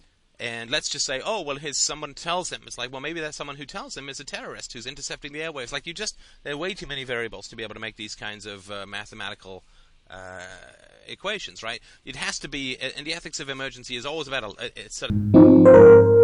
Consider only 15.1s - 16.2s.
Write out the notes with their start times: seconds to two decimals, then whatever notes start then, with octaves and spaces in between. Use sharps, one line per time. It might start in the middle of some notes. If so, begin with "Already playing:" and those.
Already playing: G#2
15.34 F3 C4 D#4
15.65 C5
15.74 G#2 A#4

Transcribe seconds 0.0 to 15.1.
and let's just say, oh, well, his someone tells him. It's like, well, maybe that someone who tells him is a terrorist who's intercepting the airwaves. Like, you just there are way too many variables to be able to make these kinds of uh, mathematical uh, equations, right? It has to be, and the ethics of emergency is always about a, a sort